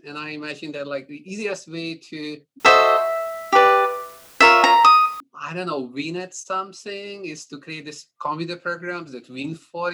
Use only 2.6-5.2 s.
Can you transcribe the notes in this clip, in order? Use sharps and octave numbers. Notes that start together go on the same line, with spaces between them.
F#4 A4 C5 D#5 E5
G4 B4 D5
F4 A#4 C#5 E5
A#5
D#6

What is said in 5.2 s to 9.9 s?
I don't know, win at something is to create this computer programs that win for